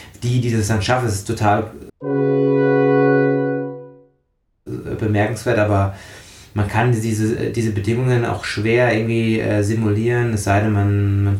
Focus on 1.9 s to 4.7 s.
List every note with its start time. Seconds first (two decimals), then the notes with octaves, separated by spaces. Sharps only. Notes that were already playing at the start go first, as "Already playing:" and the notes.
2.03 C#3 F#4 B4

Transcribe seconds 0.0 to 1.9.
die, die das dann schaffen, ist total